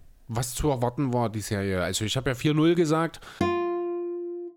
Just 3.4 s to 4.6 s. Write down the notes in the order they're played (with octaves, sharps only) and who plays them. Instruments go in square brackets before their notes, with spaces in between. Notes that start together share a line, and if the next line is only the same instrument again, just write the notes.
[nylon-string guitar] F4